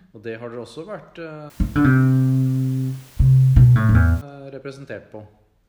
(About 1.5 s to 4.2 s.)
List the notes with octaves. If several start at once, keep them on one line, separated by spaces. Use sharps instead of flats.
E3
D3
C3
C3
B2
A2
F2
E2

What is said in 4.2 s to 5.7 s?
representert på?